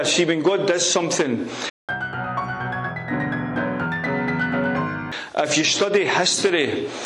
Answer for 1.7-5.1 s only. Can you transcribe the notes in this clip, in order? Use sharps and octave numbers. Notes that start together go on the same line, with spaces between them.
C2 G6
F#6
B2 F#3 F6
D#6
C2 C#6
F#6
B2 F#3 G6
G#6
E1 G#6
B6
D2 D3 F#3 B3 A#6
A#6
E1 G#6
D2 D3 F#3 B3 G6
E2 F6
A6
C#3 F#3 B3 B6
E2 B6
F#6
C#3 F#3 B3 F6
F#6
G#1 C6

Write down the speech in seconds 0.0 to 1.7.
See, when God does something,